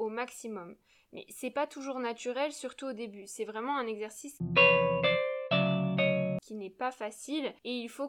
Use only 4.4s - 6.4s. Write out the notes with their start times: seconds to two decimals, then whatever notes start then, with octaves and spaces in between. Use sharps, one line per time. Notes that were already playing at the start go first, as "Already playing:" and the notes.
Already playing: E2 C3 F3
4.57 B4 C#5
5.03 C5 D5
5.51 D2 C#3 F#3 D5 E5
5.98 C#5 D#5